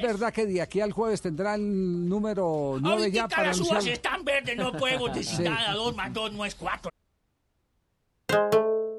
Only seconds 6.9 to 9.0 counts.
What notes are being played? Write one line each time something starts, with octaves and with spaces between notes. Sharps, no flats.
G#3 C5
A3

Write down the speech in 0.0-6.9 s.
verdad que de aquí al jueves tendrá el número 9 ya Ahorita para las uvas anunciar? están verdes, no podemos decir Sí. nada. Dos más dos no es cuatro.